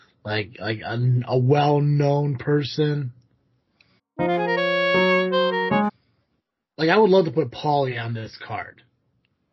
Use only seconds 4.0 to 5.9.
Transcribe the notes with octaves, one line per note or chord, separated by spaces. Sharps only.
F3 D#4
F4
G#4
A#4
C#5
F#3
C5
A#4
G#3 C#5